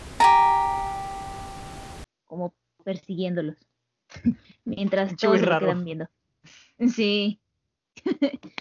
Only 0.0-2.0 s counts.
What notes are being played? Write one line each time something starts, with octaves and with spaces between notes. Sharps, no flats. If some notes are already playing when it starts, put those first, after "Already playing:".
G4 G#5 A#5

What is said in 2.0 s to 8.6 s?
como persiguiéndolos. mientras todos se quedan viendo. Sí.